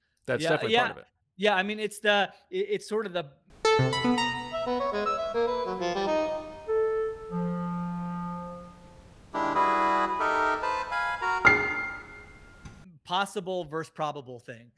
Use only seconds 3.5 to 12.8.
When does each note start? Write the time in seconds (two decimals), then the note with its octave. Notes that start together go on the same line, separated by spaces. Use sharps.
3.65 A4
3.79 C3
3.93 B5
4.04 B3
4.18 A#5
4.53 E5
4.67 B3
4.80 C#5
4.93 G#3
5.06 E6
5.18 E5
5.34 A#3
5.47 B4
5.65 F#3
5.79 F3
5.95 G3
6.07 D#4
6.67 A4
7.31 F3
9.34 D#3 G#3 D4 E4 G4
9.55 G3 E4 F#4 G#4 B4
10.20 D#4 G4 A4 A#4 E5
10.62 B4 C5 A5
10.91 F5 G#5 B5
11.22 F#4 A#4 A#5
11.45 F6 C7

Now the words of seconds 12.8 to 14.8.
possible versus probable thing.